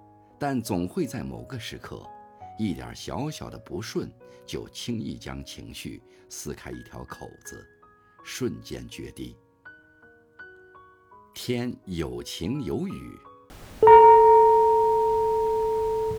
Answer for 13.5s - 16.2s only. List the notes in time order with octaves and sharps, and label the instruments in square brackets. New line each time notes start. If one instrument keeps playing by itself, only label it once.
[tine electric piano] A4 A#5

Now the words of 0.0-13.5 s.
但总会在某个时刻，一点小小的不顺就轻易将情绪撕开一条口子，瞬间决堤。天有晴有雨，